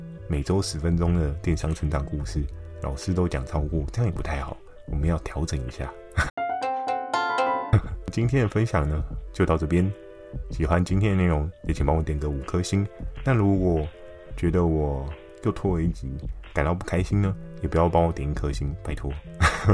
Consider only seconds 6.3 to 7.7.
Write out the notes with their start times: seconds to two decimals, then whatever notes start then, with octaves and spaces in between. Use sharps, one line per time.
6.37 F5
6.49 F#5
6.61 C4 G5
6.87 C4 F#5
7.14 F4 A5
7.29 B5
7.38 C4
7.47 B5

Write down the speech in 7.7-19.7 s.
今天的分享呢，就到这边。喜欢今天的内容，也请帮我点个五颗星。那如果觉得我又拖了一集，感到不开心呢，也不要帮我点一颗星，拜托。